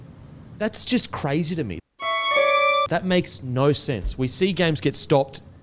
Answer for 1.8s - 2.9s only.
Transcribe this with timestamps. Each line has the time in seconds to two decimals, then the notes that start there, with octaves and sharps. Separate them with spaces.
2.02 E5 C#6
2.31 D5
2.36 C#5 D6